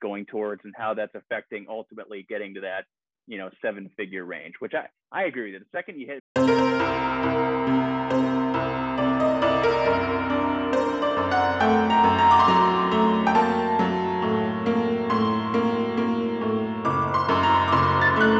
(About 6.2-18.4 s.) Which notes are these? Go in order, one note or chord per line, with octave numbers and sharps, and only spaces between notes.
C3 C5
A#4
C5
C2
C2
C3
C3 C5
C2
C3 D5
D#5
C2 D5
A#4
F#2 A#4
D4
D4 C5
D5
F#2
F#5
A3 G5
A#5
F#2
A#5
D6
C6
F#3 A#5
A3 A#5
G5
A#3 A5
F#3
A2
A#3
A2 C6
A#3
A#3
A2
F#1 D6
C6
F#2
A#5
D6
F#1 C6
A6
A3 F#6